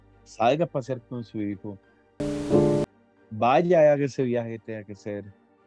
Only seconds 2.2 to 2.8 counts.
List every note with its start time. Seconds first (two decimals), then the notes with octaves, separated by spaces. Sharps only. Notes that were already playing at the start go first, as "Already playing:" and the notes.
Already playing: D3 G#3 D4
2.51 D3 G#3 D4 F4